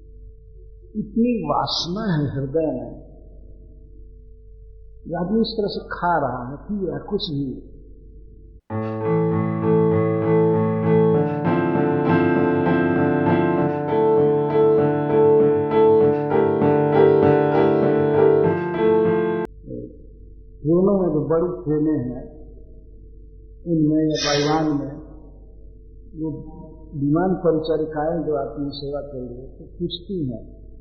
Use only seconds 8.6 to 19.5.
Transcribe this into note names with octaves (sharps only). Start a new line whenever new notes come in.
A2
E3 A3
A2
E3 A3
A2
E3 A3
A2
E3 A3
D3
F3 C4 E4
D3
F3 C4 E4
D3
F3 C4 E4
D3
F3 C4 E4
D3
A3 E4 A4
D3
A3 E4 A4
D3
A3 E4 A4
D3
A3 E4 A4
D3
A3 E4 G4 A#4
D3
A3 E4 G4 A#4
D3
A3 E4 G4 A#4
D3
A3 E4 G4 A#4
F3
A3 E4
F3